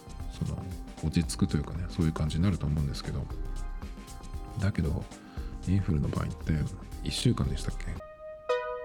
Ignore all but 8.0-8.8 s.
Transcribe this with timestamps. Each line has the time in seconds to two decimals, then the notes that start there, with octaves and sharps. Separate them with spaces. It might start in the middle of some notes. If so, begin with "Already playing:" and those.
Already playing: D#5
8.49 B4 D#5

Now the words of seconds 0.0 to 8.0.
その落ち着くというかねそういう感じになると思うんですけどだけどインフルの場合って 1週間でしたっけ？